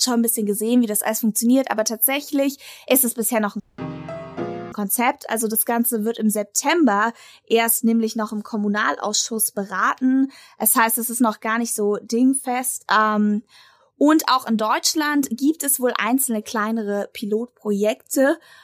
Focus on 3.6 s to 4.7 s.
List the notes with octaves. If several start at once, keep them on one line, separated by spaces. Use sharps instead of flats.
F2 C3 D#3
E5
A#2 F3 G#3 B3 F5